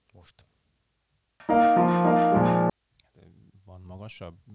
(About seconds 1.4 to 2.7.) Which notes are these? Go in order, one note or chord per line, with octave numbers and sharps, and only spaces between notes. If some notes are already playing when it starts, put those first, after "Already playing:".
A#3 D#4 A#4 F5
F3 A#3 F4
A#3 D#4 A#4 F5
A#2 F3 G#3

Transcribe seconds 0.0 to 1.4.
most